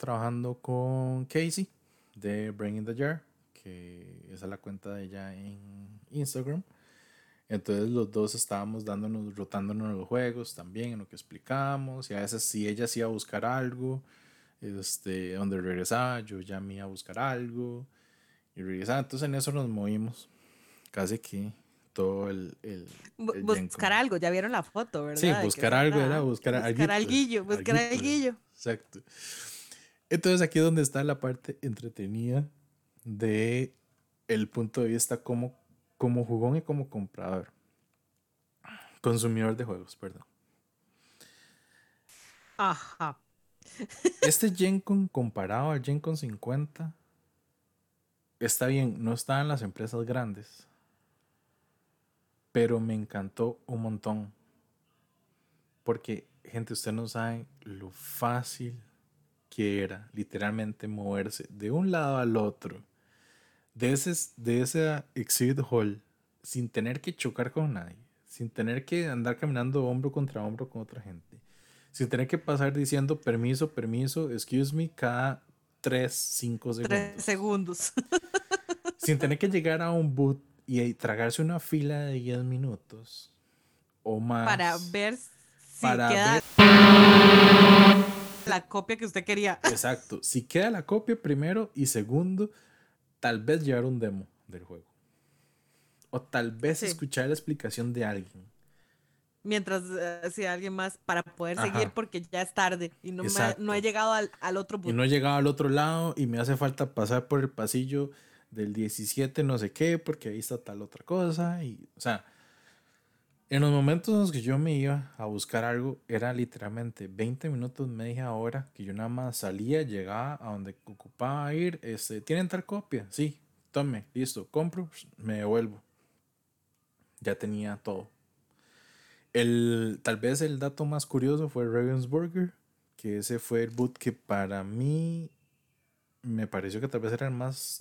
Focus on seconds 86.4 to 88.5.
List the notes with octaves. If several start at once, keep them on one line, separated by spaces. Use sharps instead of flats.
G3 G#3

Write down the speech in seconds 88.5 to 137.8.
la copia que usted quería. Exacto. Si queda la copia primero y segundo, tal vez llevar un demo del juego. O tal vez escuchar la explicación de alguien. Mientras hacía eh, alguien más para poder seguir porque ya es tarde y no, no he llegado al, otro punto. Y no he llegado al otro lado y me hace falta pasar por el pasillo del 17 no sé qué porque ahí está tal otra cosa. Y, o sea, en los momentos en los que yo me iba a buscar algo, era literalmente 20 minutos, media hora, que yo nada más salía, llegaba a donde ocupaba ir. Este, ¿Tienen tal copia? Sí, tome, listo, compro, me devuelvo. Ya tenía todo. El, tal vez el dato más curioso fue Ravensburger, que ese fue el boot que para mí me pareció que tal vez era el más,